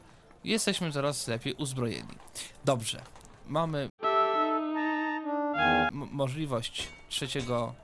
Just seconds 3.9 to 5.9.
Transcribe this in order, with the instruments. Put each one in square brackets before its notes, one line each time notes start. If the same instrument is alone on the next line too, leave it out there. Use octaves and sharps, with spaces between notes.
[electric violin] G4 E5 [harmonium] A4
[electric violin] D#4
[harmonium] A5 A#5
D4
[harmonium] E2 D#3 [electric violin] F5 G#5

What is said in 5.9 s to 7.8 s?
możliwość trzeciego